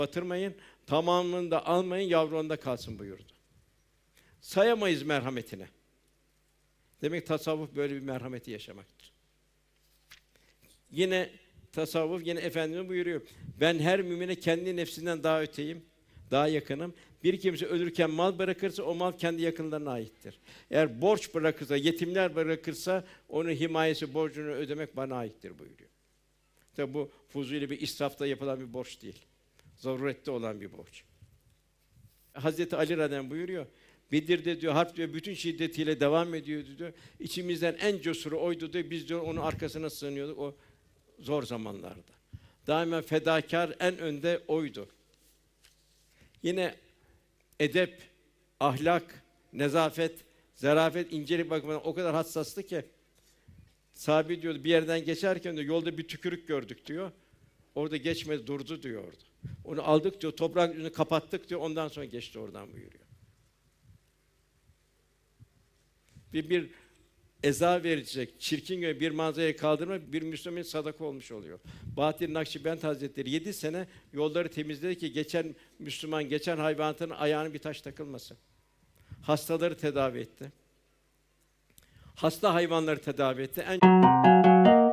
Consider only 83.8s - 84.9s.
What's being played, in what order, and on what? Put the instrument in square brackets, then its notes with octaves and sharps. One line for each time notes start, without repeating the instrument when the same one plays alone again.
[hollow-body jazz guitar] F#3 [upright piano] F#5 A#5
[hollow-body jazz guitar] C3 [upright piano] F#5 A#5
[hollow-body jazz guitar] F#3 [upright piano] F5 G#5
[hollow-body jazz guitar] F#3 [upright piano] F5 G#5
[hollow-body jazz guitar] A#3 [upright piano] D#5 F#5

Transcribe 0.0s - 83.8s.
batırmayın. Tamamını da almayın, yavru onda kalsın buyurdu. Sayamayız merhametine. Demek tasavvuf böyle bir merhameti yaşamaktır. Yine tasavvuf yine Efendimiz buyuruyor. Ben her mümine kendi nefsinden daha öteyim, daha yakınım. Bir kimse ölürken mal bırakırsa o mal kendi yakınlarına aittir. Eğer borç bırakırsa, yetimler bırakırsa onun himayesi borcunu ödemek bana aittir buyuruyor. Tabi bu fuzuli bir israfta yapılan bir borç değil. Zarurette olan bir borç. Hazreti Ali Radem buyuruyor. Bedir'de diyor harp diyor bütün şiddetiyle devam ediyordu diyor. İçimizden en cesuru oydu diyor. Biz diyor onun arkasına sığınıyorduk o zor zamanlarda. Daima fedakar en önde oydu. Yine edep, ahlak, nezafet, zarafet, incelik bakımından o kadar hassastı ki sahibi diyordu bir yerden geçerken de yolda bir tükürük gördük diyor. Orada geçmedi durdu diyor orada. Onu aldık diyor, toprak yüzünü kapattık diyor. Ondan sonra geçti oradan buyuruyor. Bir bir eza verecek, çirkin göre bir manzarayı kaldırma bir Müslümanın sadaka olmuş oluyor. Bahattin Nakşibend Hazretleri yedi sene yolları temizledi ki geçen Müslüman, geçen hayvanatın ayağına bir taş takılmasın. Hastaları tedavi etti. Hasta hayvanları tedavi etti. En